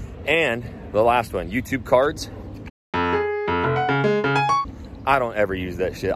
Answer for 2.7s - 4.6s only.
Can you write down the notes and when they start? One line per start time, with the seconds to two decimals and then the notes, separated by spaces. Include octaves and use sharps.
2.94 F2
3.13 G#4
3.48 F2
3.64 F1
3.76 F#5
3.89 C#3
4.04 G#3
4.24 C#3
4.36 G#5
4.49 C#6